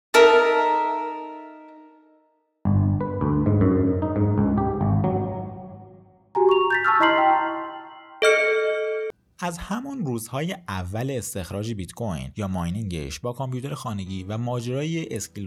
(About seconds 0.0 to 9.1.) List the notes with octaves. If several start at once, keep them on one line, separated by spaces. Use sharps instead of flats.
D#4 A4 A#4 E5
G1
B4
D2
G#2
F#2
D#4
G#2
C#2
G4
G#1
F#3
F#4 G4 G#5 A#5
C#6 F7
G6 A6 B6
A5 C#6 E6 F6
E4 D#5 A#5 C6 C7 F#7
G5
A4 D#5 F6 C#7